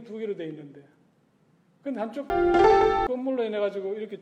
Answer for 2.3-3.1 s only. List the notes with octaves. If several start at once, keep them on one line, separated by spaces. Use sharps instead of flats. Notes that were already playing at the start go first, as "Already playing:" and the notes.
Already playing: F4 G4
F4
G4
A4
G4
A4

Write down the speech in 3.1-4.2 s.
건물로 인해가지고 이렇게